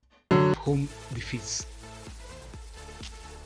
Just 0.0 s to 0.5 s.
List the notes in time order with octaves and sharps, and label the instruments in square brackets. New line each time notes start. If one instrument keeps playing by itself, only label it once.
[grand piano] D3 F#3